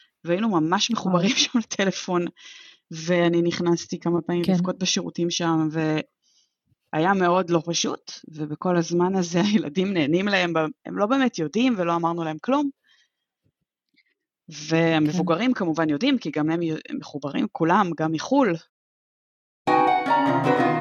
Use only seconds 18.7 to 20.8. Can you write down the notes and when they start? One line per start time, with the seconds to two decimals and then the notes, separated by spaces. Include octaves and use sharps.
19.67 D#4 F#4 B4 G5 G#5
19.87 F#5
20.06 C#4 D5 A#5
20.26 C3 D#3 F4
20.44 C4 D4 F#4 B4
20.56 B2 D#3 D#4 F4